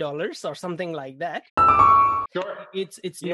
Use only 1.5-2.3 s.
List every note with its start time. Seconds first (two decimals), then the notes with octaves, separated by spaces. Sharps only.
1.57 E6
1.68 D6
1.79 C#6